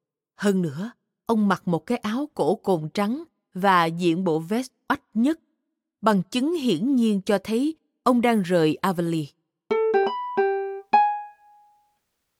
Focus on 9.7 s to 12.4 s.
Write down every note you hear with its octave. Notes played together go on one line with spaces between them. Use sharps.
A4
G4
B5
G4
G#5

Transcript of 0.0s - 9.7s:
Hơn nữa, ông mặc một cái áo cổ cồn trắng và diện bộ vest oách nhất, bằng chứng hiển nhiên cho thấy ông đang rời Avonlea.